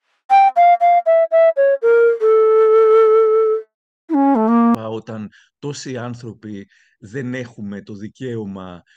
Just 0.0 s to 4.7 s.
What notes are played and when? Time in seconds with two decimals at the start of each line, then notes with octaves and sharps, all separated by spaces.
0.30 G5
0.56 F5
0.81 F5
1.06 E5
1.31 E5
1.57 C#5
1.82 A#4
2.21 A4
4.09 E4
4.14 C#4
4.35 A3
4.48 A#3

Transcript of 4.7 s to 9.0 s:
όταν τόσοι άνθρωποι δεν έχουμε το δικαίωμα